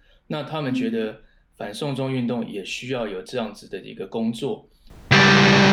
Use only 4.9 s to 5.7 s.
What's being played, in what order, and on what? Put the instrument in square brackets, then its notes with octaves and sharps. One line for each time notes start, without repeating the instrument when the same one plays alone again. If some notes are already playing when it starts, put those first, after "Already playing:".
[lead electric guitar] C#2 G3